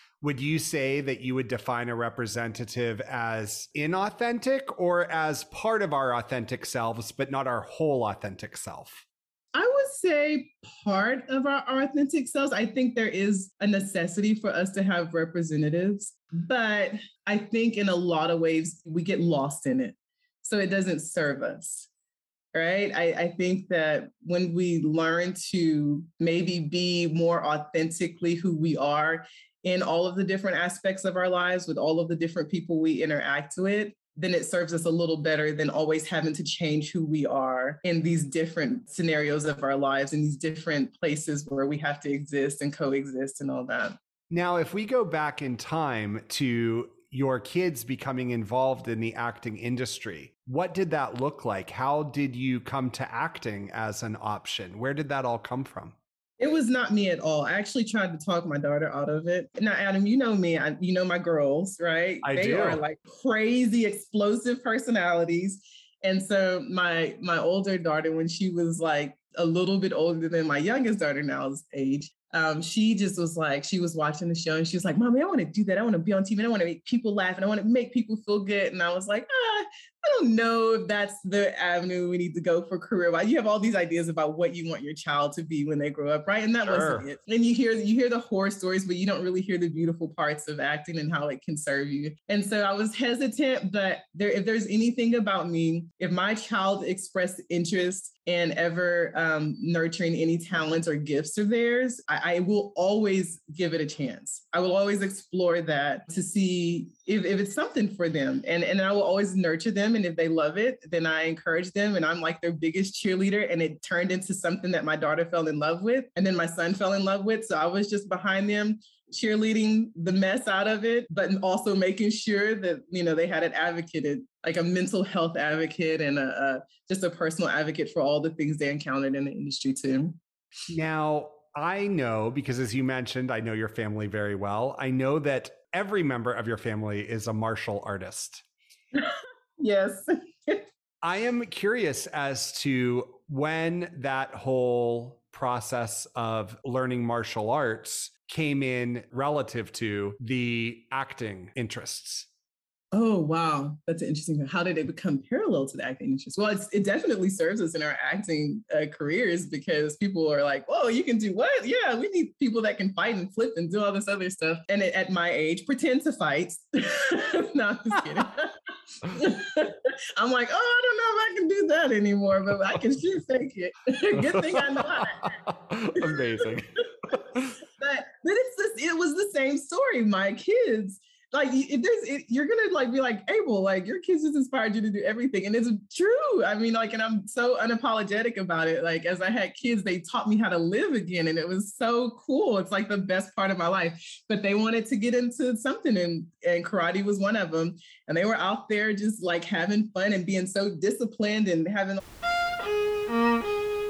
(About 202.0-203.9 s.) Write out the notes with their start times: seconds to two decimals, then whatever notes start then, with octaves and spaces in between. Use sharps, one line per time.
202.23 F5
202.62 G#4
203.10 A#3
203.44 G#4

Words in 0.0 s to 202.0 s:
Would you say that you would define a representative as inauthentic or as part of our authentic selves, but not our whole authentic self? Say part of our, our authentic selves. I think there is a necessity for us to have representatives, but I think in a lot of ways we get lost in it. So it doesn't serve us right? I, I, think that when we learn to maybe be more authentically who we are in all of the different aspects of our lives with all of the different people we interact with, then it serves us a little better than always having to change who we are in these different scenarios of our lives, in these different places where we have to exist and coexist and all that. Now, if we go back in time to your kids becoming involved in the acting industry. What did that look like? How did you come to acting as an option? Where did that all come from? It was not me at all. I actually tried to talk my daughter out of it. Now, Adam, you know me. I, you know my girls, right? I they do. are like crazy, explosive personalities. And so my my older daughter, when she was like a little bit older than my youngest daughter now's age, um, she just was like, she was watching the show and she was like, Mommy, I want to do that. I want to be on TV and I want to make people laugh and I want to make people feel good. And I was like, ah, I don't know if that's the avenue we need to go for career wise. You have all these ideas about what you want your child to be when they grow up, right? And that sure. wasn't it. And you hear you hear the horror stories, but you don't really hear the beautiful parts of acting and how it can serve you. And so I was hesitant, but there, if there's anything about me, if my child expressed interest and ever um, nurturing any talents or gifts of theirs, I, I, will always give it a chance. I will always explore that to see if, if it's something for them. And, and I will always nurture them. And if they love it, then I encourage them. And I'm like their biggest cheerleader. And it turned into something that my daughter fell in love with. And then my son fell in love with. So I was just behind them cheerleading the mess out of it, but also making sure that, you know, they had it advocated like a mental health advocate and a, a, just a personal advocate for all the things they encountered in the industry too. Now, I know because as you mentioned, I know your family very well. I know that every member of your family is a martial artist. yes. I am curious as to when that whole process of learning martial arts came in relative to the acting interests. Oh wow, that's interesting. How did it become parallel to the acting interest? Well, it definitely serves us in our acting uh, careers because people are like, "Whoa, you can do what? Yeah, we need people that can fight and flip and do all this other stuff." And at my age, pretend to fight. no, I'm just kidding. I'm like, oh, I don't know if I can do that anymore, but I can sure fake it. Good thing I know how. Amazing. but but it's this, it was the same story. My kids like if there's it, you're gonna like be like April, like your kids just inspired you to do everything, and it's true. I mean, like, and I'm so unapologetic about it. Like, as I had kids, they taught me how to live again, and it was so cool. It's like the best part of my life. But they wanted to get into something, and and karate was one of them. And they were out there just like having fun and being so disciplined and having